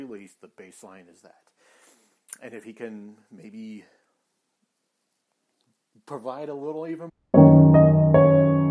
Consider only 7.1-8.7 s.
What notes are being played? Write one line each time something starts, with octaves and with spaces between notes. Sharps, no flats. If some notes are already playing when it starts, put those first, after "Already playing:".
F#2 D#3 C#5
D#5
C#5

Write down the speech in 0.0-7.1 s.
least, the baseline is that. And if he can maybe provide a little even